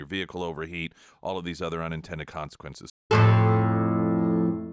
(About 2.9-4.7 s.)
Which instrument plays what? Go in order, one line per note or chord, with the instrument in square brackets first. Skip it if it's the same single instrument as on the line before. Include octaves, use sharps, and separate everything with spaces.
[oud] F2 A2 A4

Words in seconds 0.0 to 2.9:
your vehicle overheat, all of these other unintended consequences.